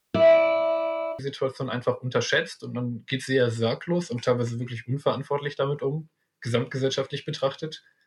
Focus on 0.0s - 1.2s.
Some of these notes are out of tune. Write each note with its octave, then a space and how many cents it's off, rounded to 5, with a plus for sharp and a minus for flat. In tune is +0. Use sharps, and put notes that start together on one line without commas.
E4 -10 D5 +0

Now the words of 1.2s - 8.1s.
Situation einfach unterschätzt und man geht sehr sorglos und teilweise wirklich unverantwortlich damit um, gesamtgesellschaftlich betrachtet.